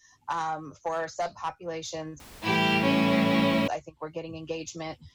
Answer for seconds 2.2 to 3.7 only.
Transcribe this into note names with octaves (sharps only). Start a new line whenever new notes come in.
A2 E3 G3 E4 G4
C#4 E4